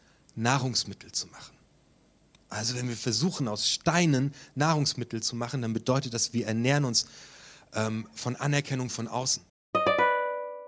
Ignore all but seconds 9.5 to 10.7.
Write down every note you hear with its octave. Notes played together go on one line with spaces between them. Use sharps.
D#5
D5
B4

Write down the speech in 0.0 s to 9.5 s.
Nahrungsmittel zu machen. Also wenn wir versuchen, aus Steinen Nahrungsmittel zu machen, dann bedeutet das, wir ernähren uns ähm, von Anerkennung von außen.